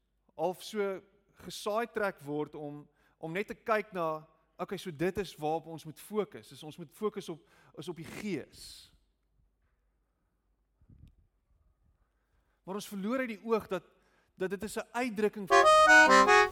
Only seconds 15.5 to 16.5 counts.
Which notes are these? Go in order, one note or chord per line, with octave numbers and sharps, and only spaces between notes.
F4 G4 C#5
D#5
D#4 F#5
G3 C4
F#4 G#4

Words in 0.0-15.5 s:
half so gesaai trek word om om net te kyk na okay so dit is waarop ons moet fokus. Is ons moet fokus op is op die Gees. Maar ons verloor uit die oog dat dat dit is 'n uitdrukking